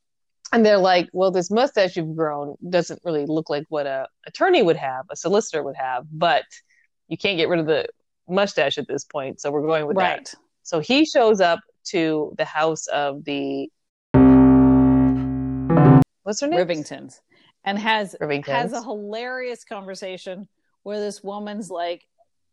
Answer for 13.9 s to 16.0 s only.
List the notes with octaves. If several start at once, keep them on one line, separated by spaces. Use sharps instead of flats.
C2 C3
E3
D3
C3